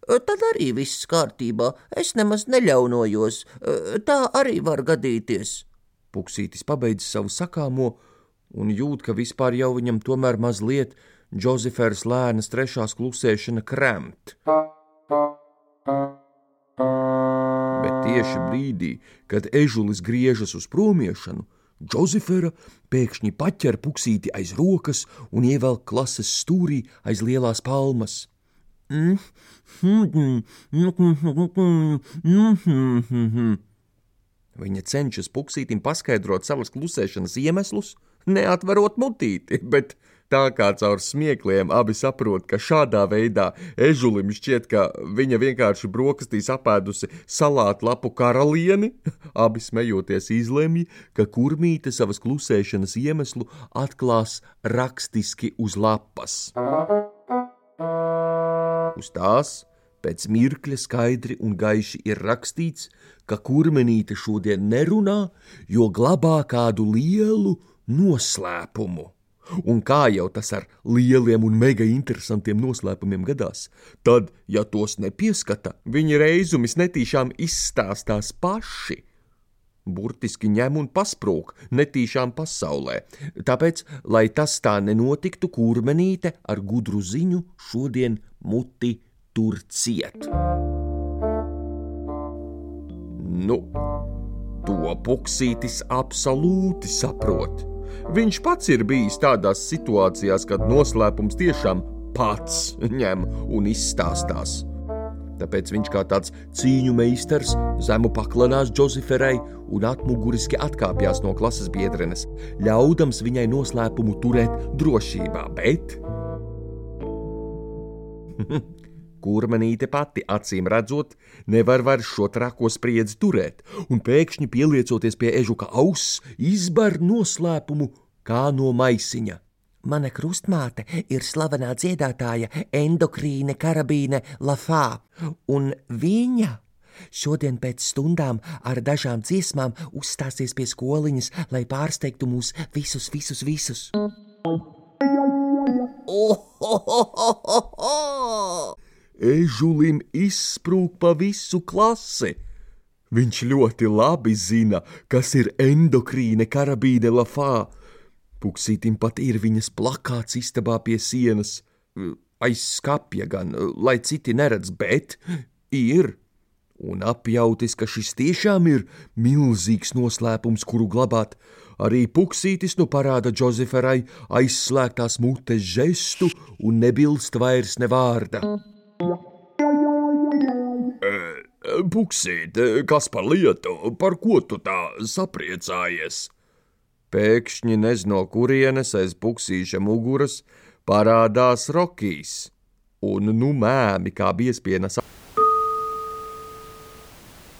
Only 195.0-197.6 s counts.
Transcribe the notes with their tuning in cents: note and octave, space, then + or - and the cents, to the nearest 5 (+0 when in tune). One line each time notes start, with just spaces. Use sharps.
A4 +0 D#6 +0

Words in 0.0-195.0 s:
tad arī viss kārtībā. Es nemaz neļaunojos. Tā arī var gadīties. Puksītis pabeidz savu sakāmo un jūt, ka vispār jau viņam tomēr mazliet Džozefers lēnas trešās klusēšana kremt. Bet tieši brīdī, kad ežulis griežas uz promiešanu, Džozefera pēkšņi paķer puksīti aiz rokas un ievelk klases stūrī aiz lielās palmas. Viņa cenšas puksītim paskaidrot savas klusēšanas iemeslus, neatverot mutīti, bet Tā kā caur smiekliem abi saprot, ka šādā veidā ežulim šķiet, ka viņa vienkārši brokastīs apēdusi salātu lapu karalieni, abi smejoties izlemj, ka kurmīte savas klusēšanas iemeslu atklās rakstiski uz lapas. Uz tās pēc mirkļa skaidri un gaiši ir rakstīts, ka kurmenīte šodien nerunā, jo glabā kādu lielu noslēpumu. Un kā jau tas ar lieliem un mega interesantiem noslēpumiem gadās, tad, ja tos nepieskata, viņi reizumis netīšām izstāstās paši. Burtiski ņem un pasprūk netīšām pasaulē. Tāpēc, lai tas tā nenotiktu, kurmenīte ar gudru ziņu šodien muti tur ciet. Nu, to puksītis absolūti saprot. Viņš pats ir bijis tādās situācijās, kad noslēpums tiešām pats ņem un izstāstās. Tāpēc viņš kā tāds cīņu meistars zemu paklanās Džozeferai un atmuguriski atkāpjas no klases biedrenes, ļaudams viņai noslēpumu turēt drošībā, bet Kurmenīte pati, acīm redzot, nevar vairs šo trako spriedzi turēt, un pēkšņi pieliecoties pie ežuka auss, izbar noslēpumu kā no maisiņa. Mana krustmāte ir slavenā dziedātāja endokrīne karabīne Lafā, un viņa šodien pēc stundām ar dažām dziesmām uzstāsies pie skoliņas, lai pārsteigtu mūs visus, visus, visus. Ežulim izsprūg pa visu klasi. Viņš ļoti labi zina, kas ir endokrīne karabīne lafā. Puksītim pat ir viņas plakāts istabā pie sienas, aiz skapja gan, lai citi neredz, bet ir. Un apjautis, ka šis tiešām ir milzīgs noslēpums, kuru glabāt, arī puksītis nu parāda Džozeferai aizslēgtās mutes žestu un nebilst vairs ne vārda. Puksīt, kas par lietu, par ko tu tā sapriecājies? Pēkšņi nez no kurienes aiz puksīša muguras parādās Rokijs un nu mēmi kā biezpienas